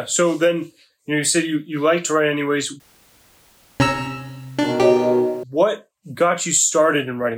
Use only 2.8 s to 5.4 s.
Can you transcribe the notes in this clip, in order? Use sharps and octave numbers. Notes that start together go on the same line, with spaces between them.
C3 C#4 A#5 E6
B2 D#3 D4
F#4 G4 C#5 D#5